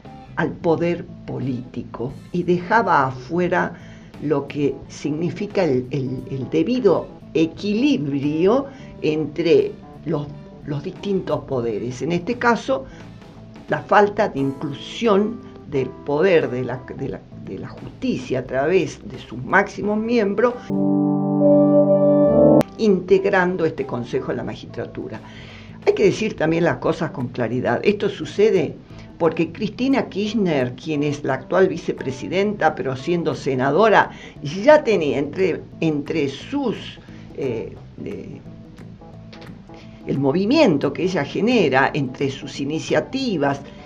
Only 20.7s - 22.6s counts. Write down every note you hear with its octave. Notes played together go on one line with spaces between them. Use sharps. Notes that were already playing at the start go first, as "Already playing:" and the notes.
Already playing: D3 G3 D4
D5
D5
D#2 D3 A3 C4 D#4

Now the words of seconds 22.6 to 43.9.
integrando este Consejo de la Magistratura. Hay que decir también las cosas con claridad. Esto sucede porque Cristina Kirchner, quien es la actual vicepresidenta, pero siendo senadora, ya tenía entre, entre sus... Eh, el movimiento que ella genera entre sus iniciativas,